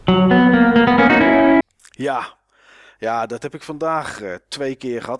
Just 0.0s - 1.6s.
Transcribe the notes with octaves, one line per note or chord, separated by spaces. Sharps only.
F#3
B3
A#3
A#3
B3
A#3 C#4
D#4 F#4
C#4 E4